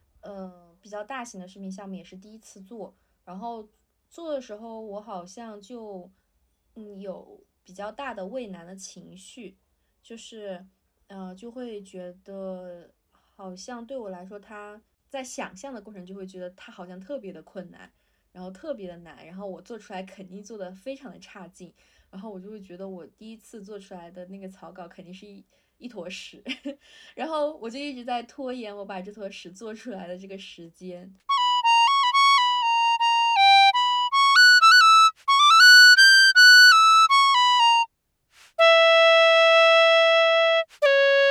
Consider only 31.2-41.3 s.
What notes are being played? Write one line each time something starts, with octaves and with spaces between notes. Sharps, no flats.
C#6
B5
A#5
C#6
B5
C#6
B5
A#5
A#5
G5
B5
C#6
F#6
E6
F#6
E6
C#6
D6
E6
F#6
G6
F#6
E6
C#6
B5
A#5
E5
D5
C#5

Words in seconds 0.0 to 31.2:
呃，比较大型的视频项目也是第一次做，然后做的时候我好像就，嗯，有比较大的畏难的情绪，就是，呃，就会觉得。好像对我来说，他在想象的过程就会觉得他好像特别的困难，然后特别的难，然后我做出来肯定做的非常的差劲，然后我就会觉得我第一次做出来的那个草稿肯定是一一坨屎，然后我就一直在拖延我把这坨屎做出来的这个时间，